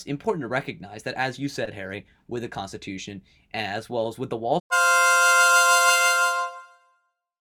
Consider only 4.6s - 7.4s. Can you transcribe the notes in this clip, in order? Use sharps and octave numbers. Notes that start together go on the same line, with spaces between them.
C5 F5